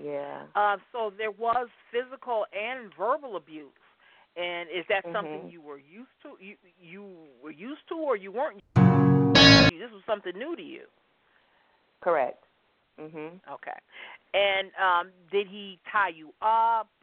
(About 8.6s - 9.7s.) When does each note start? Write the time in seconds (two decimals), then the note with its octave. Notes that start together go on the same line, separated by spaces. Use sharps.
8.76 A#2 C#3 F#3
9.35 A1 C#4 A6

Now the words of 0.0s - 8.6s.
Yeah. Uh, so there was physical and verbal abuse. And is that something Mm-hmm. you were used to? You you were used to, or you weren't?